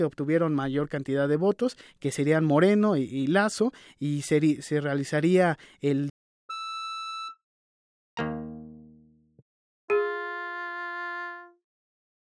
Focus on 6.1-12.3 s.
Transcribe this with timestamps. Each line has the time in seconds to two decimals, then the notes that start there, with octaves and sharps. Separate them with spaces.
6.50 E6
8.17 D#2 A#3 A#5
9.90 F4 G#4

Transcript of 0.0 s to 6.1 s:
obtuvieron mayor cantidad de votos, que serían Moreno y Lazo y se, se realizaría el